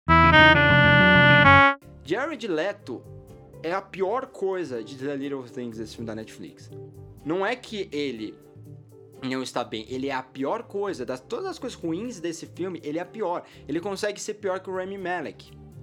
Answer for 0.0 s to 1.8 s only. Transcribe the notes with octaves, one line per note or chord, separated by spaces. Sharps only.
E2 E4
C#3
D#4
E2
C#3 D4
F1
E2
F#3
F1
C#3
F#1 C#4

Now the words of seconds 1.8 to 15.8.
Jared Leto é a pior coisa de The Little Things desse filme da Netflix. Não é que ele não está bem, ele é a pior coisa. Das todas as coisas ruins desse filme, ele é a pior. Ele consegue ser pior que o Rami Malek.